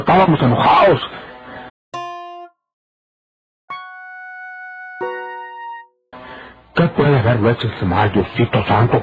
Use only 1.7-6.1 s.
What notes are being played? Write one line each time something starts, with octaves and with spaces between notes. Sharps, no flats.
F4
F#5 C#6
F#4 B4 A#5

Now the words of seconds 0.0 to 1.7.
estábamos enojados.